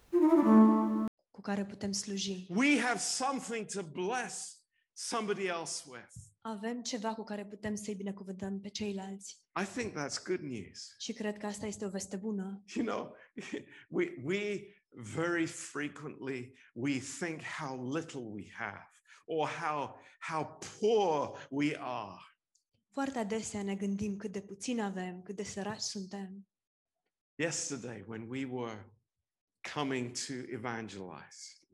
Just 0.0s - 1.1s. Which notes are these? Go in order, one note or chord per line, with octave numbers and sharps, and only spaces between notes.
F4
D#4
E4
D4
A3